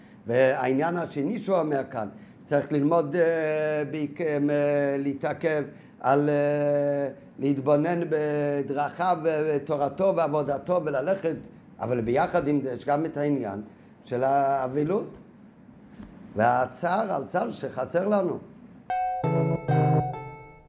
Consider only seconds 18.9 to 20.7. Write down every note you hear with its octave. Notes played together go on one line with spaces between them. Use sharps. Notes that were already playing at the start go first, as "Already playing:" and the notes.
Already playing: C5 F#5
C#3 E3 A4
C3 D#3 C5 F#5
A4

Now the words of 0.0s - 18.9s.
והעניין השני שהוא אומר כאן, צריך ללמוד, אה, אה, להתעכב על אה, להתבונן בדרכיו ותורתו ועבודתו וללכת, אבל ביחד עם זה יש גם את העניין של האבילות והצער על צער שחסר לנו,